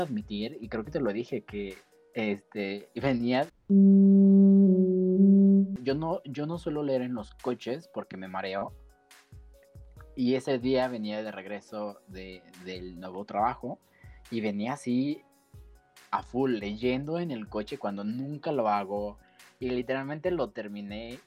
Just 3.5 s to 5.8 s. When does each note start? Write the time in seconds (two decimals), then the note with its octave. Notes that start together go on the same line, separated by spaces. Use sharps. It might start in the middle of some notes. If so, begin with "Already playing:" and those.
3.70 G3
4.67 F#3
5.17 G3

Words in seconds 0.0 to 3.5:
admitir, y creo que te lo dije, que este, venía,